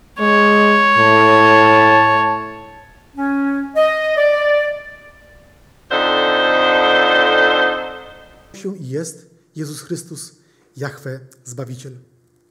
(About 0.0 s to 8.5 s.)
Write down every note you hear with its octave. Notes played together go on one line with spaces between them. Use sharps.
G#3 C#5
A2 A5
C#4
D#5
D5
F2 D3 D#4 A4 C5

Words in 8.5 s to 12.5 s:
się i jest Jezus Chrystus, Jahwe Zbawiciel.